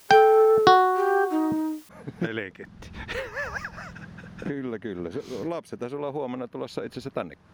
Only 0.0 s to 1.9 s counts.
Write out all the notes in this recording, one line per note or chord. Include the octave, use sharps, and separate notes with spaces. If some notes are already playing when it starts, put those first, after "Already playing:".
A4 G5
F#4
G4
D#4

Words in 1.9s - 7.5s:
melketti. Kyllä, kyllä. Se, lapset taisi olla huomenna tulossa itse asiassa tänne